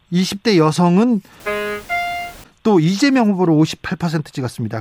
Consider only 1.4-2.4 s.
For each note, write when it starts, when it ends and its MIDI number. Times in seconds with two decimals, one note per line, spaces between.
1.46 1.76 56
1.90 2.27 77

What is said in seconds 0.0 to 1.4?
20대 여성은